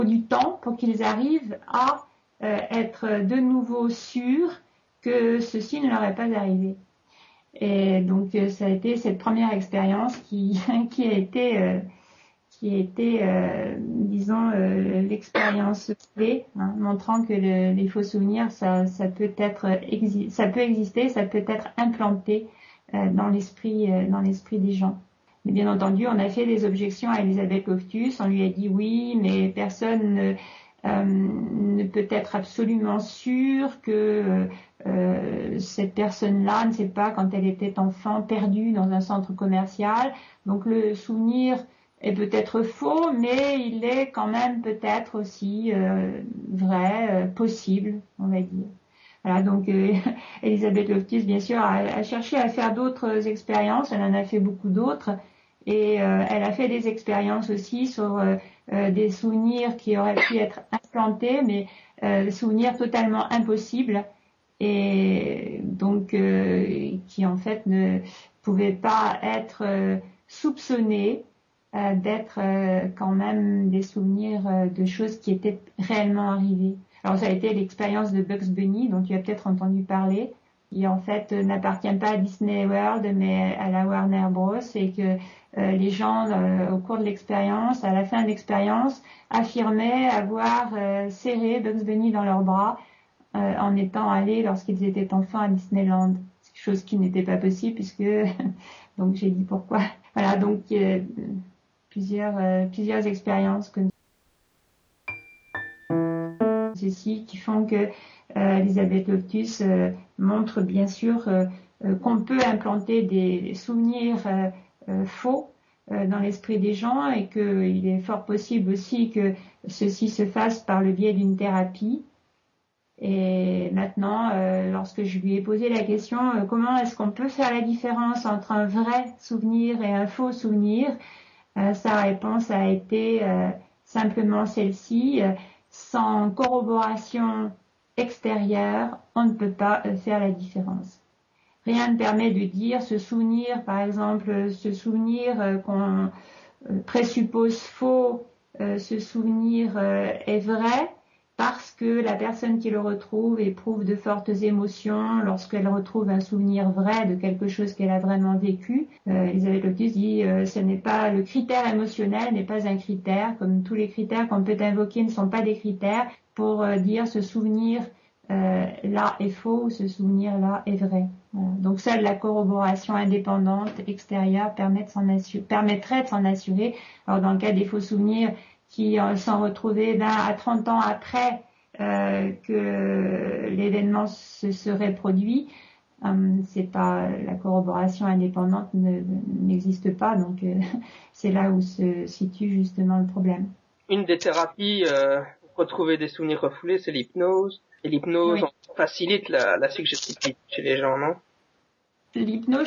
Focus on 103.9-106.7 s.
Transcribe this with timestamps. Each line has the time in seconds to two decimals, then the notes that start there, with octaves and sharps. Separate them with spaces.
105.08 D7
105.55 A6
105.90 E3
106.40 A3